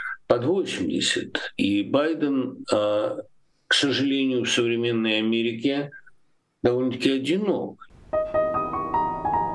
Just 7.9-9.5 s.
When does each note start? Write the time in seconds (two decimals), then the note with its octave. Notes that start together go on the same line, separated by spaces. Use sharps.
8.13 D#5
8.34 D#5
8.54 D#6
8.73 C#6
8.94 A#5
9.25 G#5
9.33 A#5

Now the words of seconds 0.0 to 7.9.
под 80. И Байден, а, к сожалению, в современной Америке довольно-таки одинок.